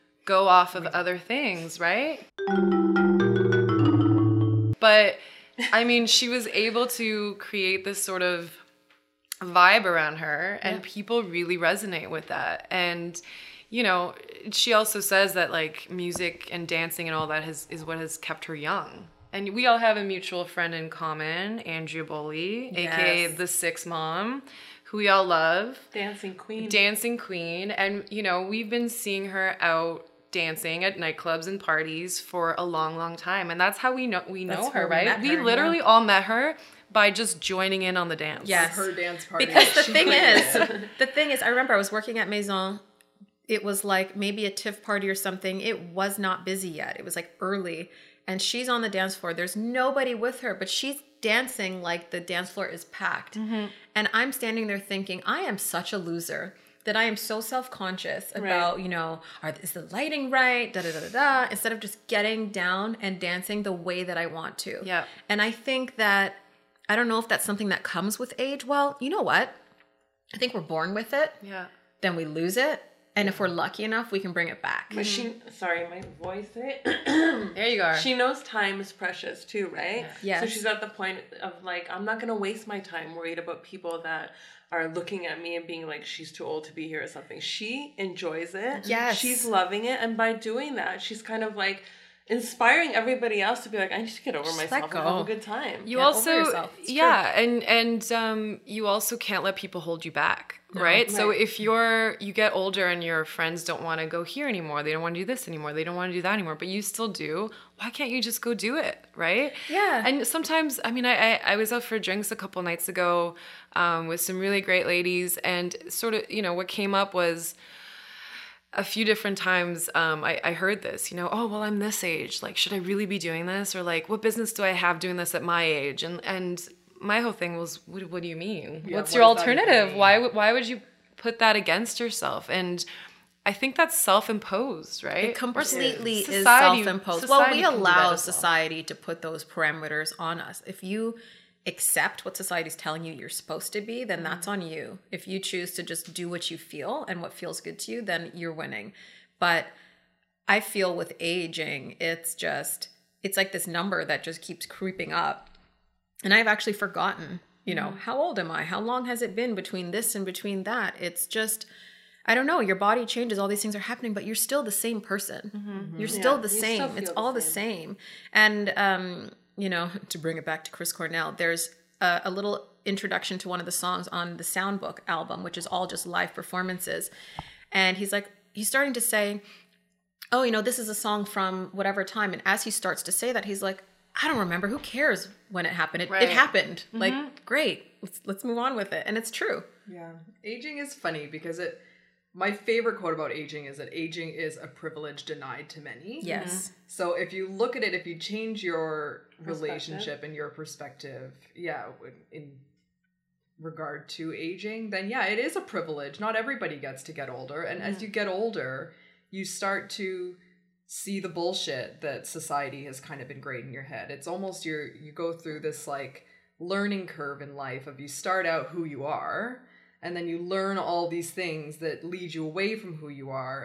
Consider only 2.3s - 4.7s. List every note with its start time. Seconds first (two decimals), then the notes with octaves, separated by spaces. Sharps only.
2.39 G4
2.47 G3 F#4
2.56 F4
2.72 G3 E4
2.96 G3 F4
3.20 A#2 G4
3.36 F#4
3.45 A#2
3.52 F#4
3.69 A2 E4
3.79 D4
3.85 D#4
3.92 A2
4.01 E4
4.18 A2
4.41 A2